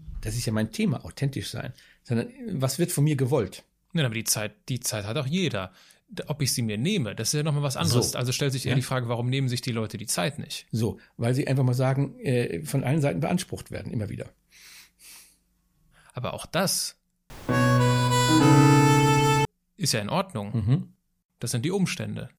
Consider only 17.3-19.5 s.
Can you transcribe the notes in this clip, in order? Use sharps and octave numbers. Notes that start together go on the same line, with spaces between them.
B2 C#5
B4
B4
D#3
C#3 A4